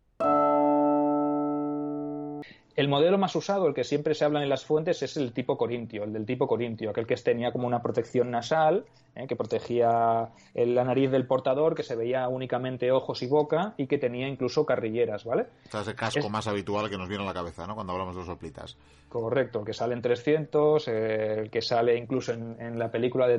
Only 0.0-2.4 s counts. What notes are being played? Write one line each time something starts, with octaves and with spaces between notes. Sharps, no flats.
D3 E5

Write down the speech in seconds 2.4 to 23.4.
El modelo más usado, el que siempre se habla en las fuentes, es el tipo corintio, el del tipo corintio, aquel que tenía como una protección nasal, eh, que protegía la nariz del portador, que se veía únicamente ojos y boca y que tenía incluso carrilleras, ¿vale? Este es el casco más habitual que nos viene a la cabeza, ¿no? Cuando hablamos de los soplitas. Correcto, el que sale en 300, eh, el que sale incluso en, la película de